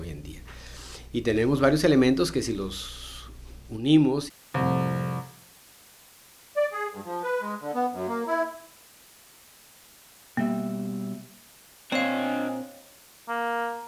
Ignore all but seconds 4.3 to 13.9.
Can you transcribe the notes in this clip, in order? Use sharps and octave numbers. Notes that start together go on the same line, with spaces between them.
C2 F2 A2
D5
G#4
G2
F3
B4
G#3
D3
B3
F#2
A#3
E4
B2 G3 A#3 E5
A#2 C4 D4 C#5 D#5 F5 G#5
A#3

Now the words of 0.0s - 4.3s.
hoy en día? Y tenemos varios elementos que si los unimos